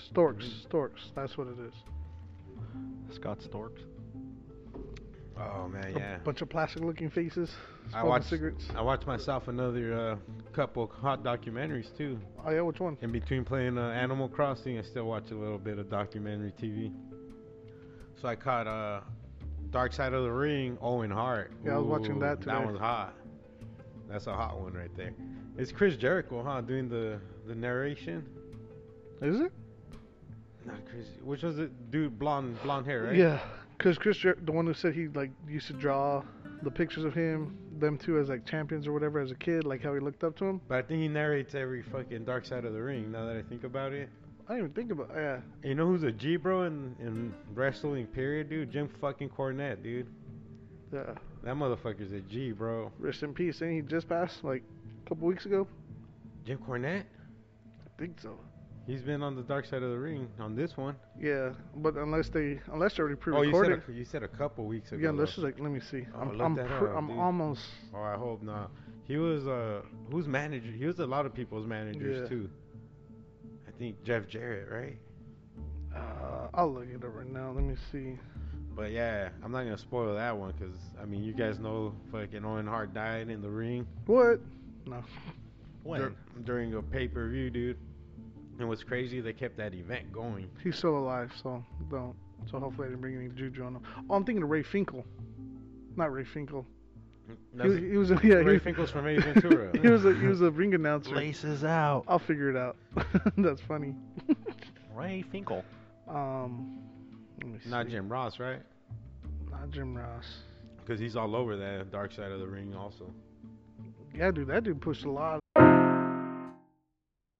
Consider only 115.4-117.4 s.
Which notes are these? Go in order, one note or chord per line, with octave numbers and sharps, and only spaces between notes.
C3 F3 C4 D#4